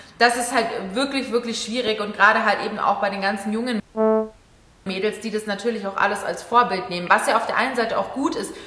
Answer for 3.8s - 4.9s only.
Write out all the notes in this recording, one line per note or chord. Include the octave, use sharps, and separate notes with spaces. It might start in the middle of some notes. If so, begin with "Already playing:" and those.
A3